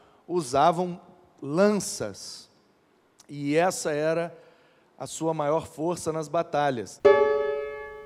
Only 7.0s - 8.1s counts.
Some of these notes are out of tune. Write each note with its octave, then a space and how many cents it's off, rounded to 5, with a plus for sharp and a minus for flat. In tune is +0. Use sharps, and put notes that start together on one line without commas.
G#4 +45 C#5 +45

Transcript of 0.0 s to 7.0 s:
usavam lanças. E essa era a sua maior força nas batalhas.